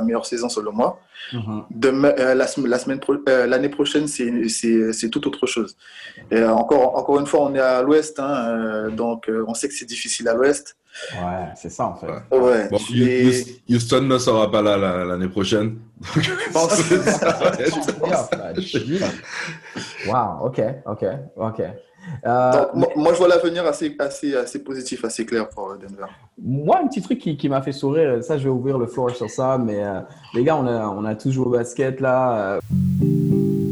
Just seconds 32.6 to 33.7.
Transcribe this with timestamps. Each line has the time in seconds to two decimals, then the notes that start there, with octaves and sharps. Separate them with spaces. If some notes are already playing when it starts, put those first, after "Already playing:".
32.70 F#2 C#3 F#3
33.00 C#3 E3 A3 D4 G4
33.30 D3 G3 C#4 E4 G4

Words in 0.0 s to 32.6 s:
meilleure saison selon moi. Mhm. Demain, euh, la, sem- la semaine euh, l'année prochaine, c'est, tout autre chose. Et encore, encore une fois, on est à l'ouest, hein, donc on sait que c'est difficile à l'ouest. Ouais, c'est ça en fait. Ouais. Ouais. Bon, Et- Houston- ne sera pas là la- l'année prochaine. Jeez. Wow, ok, ok, ok. Euh, donc, moi, moi, je vois l'avenir assez, assez, assez positif, assez clair pour euh, Denver. Moi, un petit truc qui, qui m'a fait sourire, ça, je vais ouvrir le floor sur ça, mais euh, les gars, on a, on a tous joué au basket là.